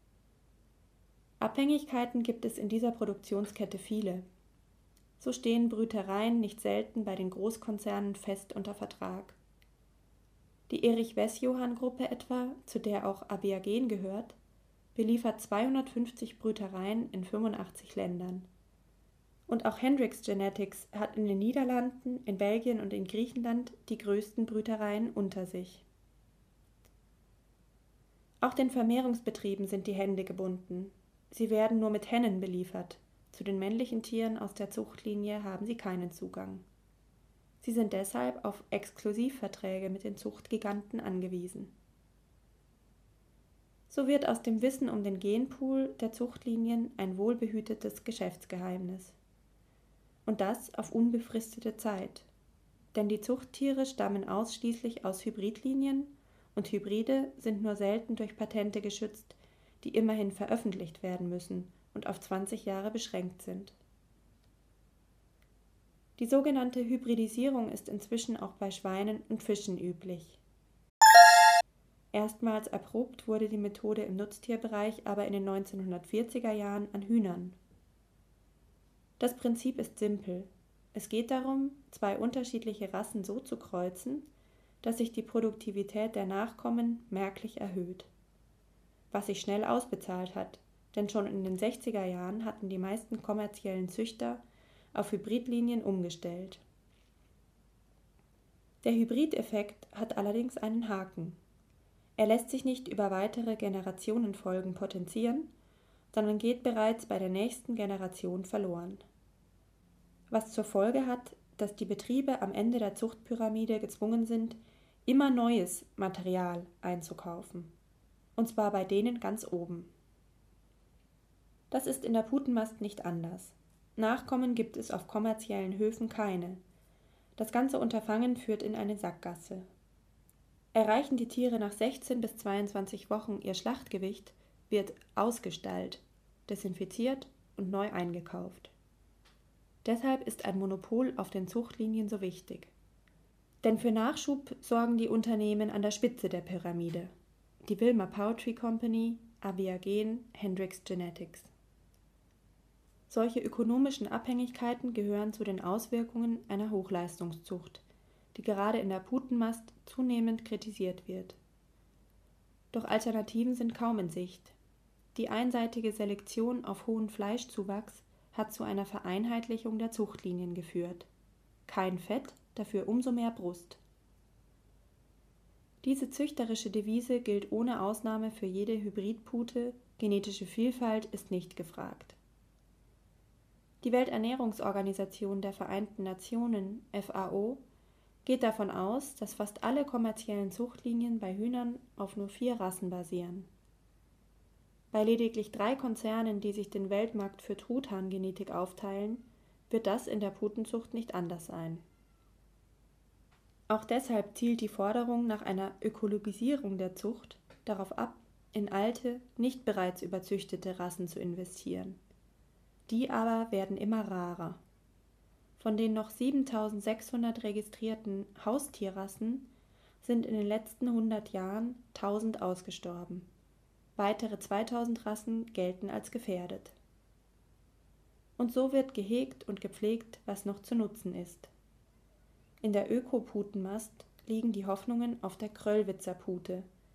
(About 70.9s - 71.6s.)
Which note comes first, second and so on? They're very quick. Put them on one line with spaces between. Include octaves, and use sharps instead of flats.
A5 G#6 A#6 F5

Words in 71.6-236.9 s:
Erstmals erprobt wurde die Methode im Nutztierbereich aber in den 1940er Jahren an Hühnern. Das Prinzip ist simpel. Es geht darum, zwei unterschiedliche Rassen so zu kreuzen, dass sich die Produktivität der Nachkommen merklich erhöht. Was sich schnell ausbezahlt hat, denn schon in den 60er Jahren hatten die meisten kommerziellen Züchter auf Hybridlinien umgestellt. Der Hybrideffekt hat allerdings einen Haken. Er lässt sich nicht über weitere Generationenfolgen potenzieren, sondern geht bereits bei der nächsten Generation verloren. Was zur Folge hat, dass die Betriebe am Ende der Zuchtpyramide gezwungen sind, immer neues Material einzukaufen. Und zwar bei denen ganz oben. Das ist in der Putenmast nicht anders. Nachkommen gibt es auf kommerziellen Höfen keine, das ganze Unterfangen führt in eine Sackgasse. Erreichen die Tiere nach 16 bis 22 Wochen ihr Schlachtgewicht, wird ausgestallt, desinfiziert und neu eingekauft. Deshalb ist ein Monopol auf den Zuchtlinien so wichtig. Denn für Nachschub sorgen die Unternehmen an der Spitze der Pyramide. Die Wilmer Poultry Company, Aviagen, Hendrix Genetics. Solche ökonomischen Abhängigkeiten gehören zu den Auswirkungen einer Hochleistungszucht, die gerade in der Putenmast zunehmend kritisiert wird. Doch Alternativen sind kaum in Sicht. Die einseitige Selektion auf hohen Fleischzuwachs hat zu einer Vereinheitlichung der Zuchtlinien geführt. Kein Fett, dafür umso mehr Brust. Diese züchterische Devise gilt ohne Ausnahme für jede Hybridpute, genetische Vielfalt ist nicht gefragt. Die Welternährungsorganisation der Vereinten Nationen FAO geht davon aus, dass fast alle kommerziellen Zuchtlinien bei Hühnern auf nur vier Rassen basieren. Bei lediglich drei Konzernen, die sich den Weltmarkt für Truthahngenetik aufteilen, wird das in der Putenzucht nicht anders sein. Auch deshalb zielt die Forderung nach einer Ökologisierung der Zucht darauf ab, in alte, nicht bereits überzüchtete Rassen zu investieren. Die aber werden immer rarer. Von den noch 7600 registrierten Haustierrassen sind in den letzten 100 Jahren 1000 ausgestorben. Weitere 2000 Rassen gelten als gefährdet. Und so wird gehegt und gepflegt, was noch zu nutzen ist. In der Ökoputenmast liegen die Hoffnungen auf der Kröllwitzer Pute,